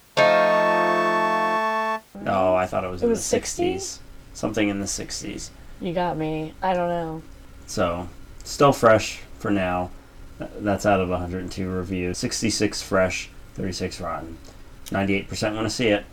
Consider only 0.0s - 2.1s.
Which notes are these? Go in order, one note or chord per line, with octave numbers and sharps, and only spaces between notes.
F3 A3 D#4 A5 C#6